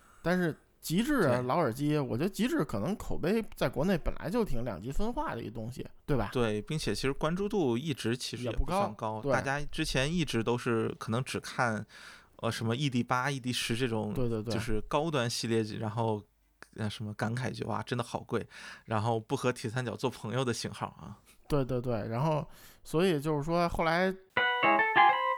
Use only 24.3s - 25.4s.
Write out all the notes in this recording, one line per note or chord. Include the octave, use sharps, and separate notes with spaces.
B4 F#5
G#3 E4 C#5
A4
F4 G4 G#5 C6
C5 B5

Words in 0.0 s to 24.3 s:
但是极致对老耳机，我觉得极致可能口碑在国内本来就挺两极分化的一个东西，对吧？对，并且其实关注度一直其实也不不算高高，对大家之前一直都是可能只看 呃什么 ED 八、ED 十这种，对对对，就是高端系列，然后 呃什么感慨一句哇真的好贵，然后不和铁三角做朋友的型号啊，对对对，然后所以就是说，后来